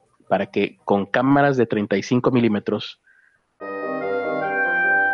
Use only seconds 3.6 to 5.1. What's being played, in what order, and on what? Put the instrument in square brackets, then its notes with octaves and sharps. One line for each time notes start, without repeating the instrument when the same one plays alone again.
[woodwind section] G2 D#5
D#3 G3 C4
G2 F5
D#3 G3 C4
G2 G5
F3 C4
G2